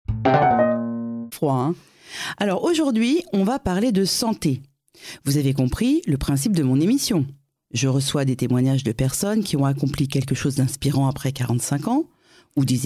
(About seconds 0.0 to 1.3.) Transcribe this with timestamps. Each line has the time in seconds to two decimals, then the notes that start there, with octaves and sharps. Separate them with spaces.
0.08 A2
0.25 C3 G5
0.34 D3
0.42 C3 F#5
0.50 A#2
0.59 D#5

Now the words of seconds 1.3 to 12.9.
froid. hein. Alors aujourd'hui, on va parler de santé. Vous avez compris le principe de mon émission. Je reçois des témoignages de personnes qui ont accompli quelque chose d'inspirant après 45 ans, ou des